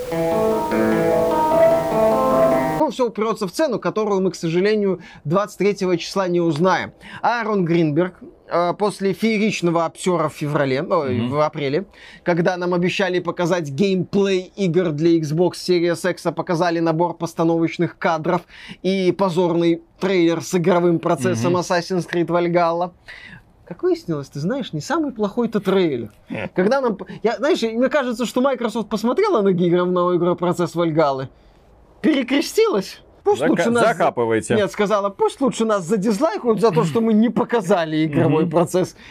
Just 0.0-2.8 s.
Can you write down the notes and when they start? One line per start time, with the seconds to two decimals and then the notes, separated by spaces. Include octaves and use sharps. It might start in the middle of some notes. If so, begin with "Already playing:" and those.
Already playing: B4
0.12 E3
0.31 A3 A4
0.52 D#4
0.71 A2 B4
0.92 E3
1.11 A3 D#5
1.31 D#4
1.51 E2 E5
1.71 D#3
1.91 A3 E5
2.12 C4
2.31 E2 E5
2.51 D#3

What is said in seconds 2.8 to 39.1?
Ну, все упрется в цену, которую мы, к сожалению, 23 числа не узнаем. Аарон Гринберг э, после фееричного обсера в феврале, Мгм. в апреле, когда нам обещали показать геймплей игр для Xbox Series X, а показали набор постановочных кадров и позорный трейлер с игровым процессом Мгм. Assassin's Creed Valhalla. Как выяснилось, ты знаешь, не самый плохой-то трейлер. Когда нам... Я, знаешь, мне кажется, что Microsoft посмотрела на игровой игровой процесс Вальгалы, перекрестилась. Пусть Зака- лучше нас... Закапывайте. Нет, сказала, пусть лучше нас задизлайкают за то, что мы не показали игровой процесс,